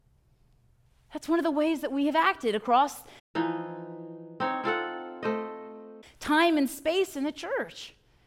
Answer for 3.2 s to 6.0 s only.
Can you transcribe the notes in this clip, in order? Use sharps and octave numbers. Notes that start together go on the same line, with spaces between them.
E3 F3 D#4
C4 D#4 C#5
C4 F4 A4 F#5
A3 C5 D#5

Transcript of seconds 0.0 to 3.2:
That's one of the ways that we have acted across